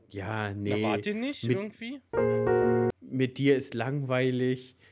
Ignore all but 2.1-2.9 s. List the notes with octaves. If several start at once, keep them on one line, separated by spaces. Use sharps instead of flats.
A#4
A#2 G#4 C5
F#4 A#4
A#2